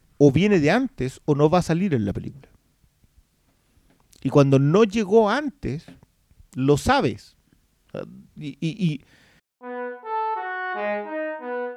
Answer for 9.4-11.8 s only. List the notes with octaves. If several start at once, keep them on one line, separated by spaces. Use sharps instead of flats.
B3
A4
F#4
G#3
D#4
B3